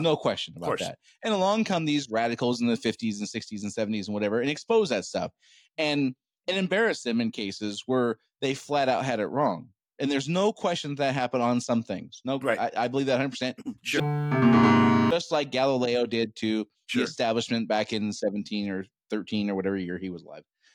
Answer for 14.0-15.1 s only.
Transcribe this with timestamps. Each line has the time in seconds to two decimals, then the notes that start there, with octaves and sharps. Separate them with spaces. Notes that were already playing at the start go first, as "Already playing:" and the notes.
Already playing: D3
14.31 C3
14.42 A#2
14.53 G#2
14.63 G#2